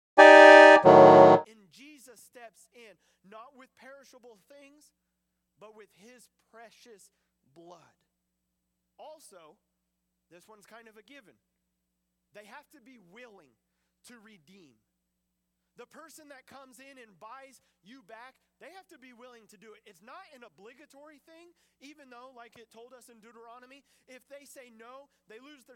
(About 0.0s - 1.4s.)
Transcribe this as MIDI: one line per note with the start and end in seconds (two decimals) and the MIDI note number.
0.18 0.76 63
0.18 0.76 67
0.18 0.76 74
0.18 0.76 80
0.85 1.35 45
0.85 1.35 51
0.85 1.35 54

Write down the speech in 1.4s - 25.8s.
And Jesus steps in, not with perishable things, but with his precious blood. Also, this one's kind of a given. They have to be willing to redeem. The person that comes in and buys you back, they have to be willing to do it. It's not an obligatory thing, even though, like it told us in Deuteronomy, if they say no, they lose their